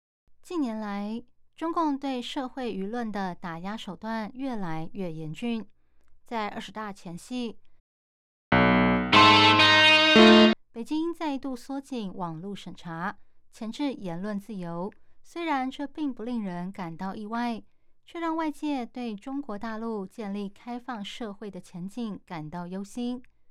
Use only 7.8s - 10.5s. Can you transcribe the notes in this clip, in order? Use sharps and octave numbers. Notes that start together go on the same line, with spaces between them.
B1
G#2 A3 A4 C6
D#4
A3 F4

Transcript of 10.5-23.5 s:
北京再度缩紧网络审查，钳制言论自由。虽然这并不令人感到意外。却让外界对中国大陆建立开放社会的前景感到忧心。